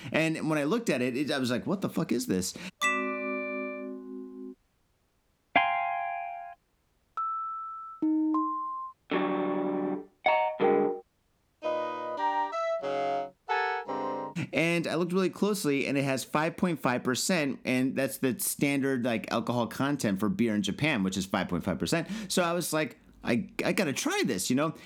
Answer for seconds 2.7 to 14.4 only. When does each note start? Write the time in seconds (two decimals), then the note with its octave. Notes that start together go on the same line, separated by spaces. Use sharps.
2.82 G#3 C4 F#4 D5 D6 B6 E7
5.56 F5 G5 G#5 A#5 C6
7.17 E6
8.02 D#4
8.34 C6
9.11 D3 F#3 G3
10.26 D#5 F#5 A#5
10.60 G2 D3 G#3 F#4 A#4 G5
11.63 A#2 D#4 B4 D#5
12.18 D4 G4 G5 A#5
12.52 E5
12.82 C#3 F#3 D#4 F5
13.49 G4 A4 A#4 F#5 G#5 A5
13.88 G2 D3 G#3 C4 C5 A#5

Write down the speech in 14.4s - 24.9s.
And I looked really closely and it has 5.5%, and that's the standard like alcohol content for beer in Japan, which is 5.5%. So I was like, I, I gotta try this, you know?